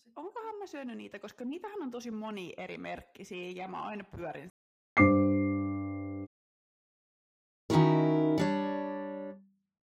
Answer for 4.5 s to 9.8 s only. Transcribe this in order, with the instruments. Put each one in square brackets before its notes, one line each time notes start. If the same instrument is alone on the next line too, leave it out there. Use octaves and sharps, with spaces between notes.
[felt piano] G2 C5 D6 C7
[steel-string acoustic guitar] D#3 C#4 D#4 E4 F#4 A#4
G3 D4 C#5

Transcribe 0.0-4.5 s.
onkohan mä syönyt niitä, koska niitähän on tosi moni eri merkkisiä, ja mä aina pyörin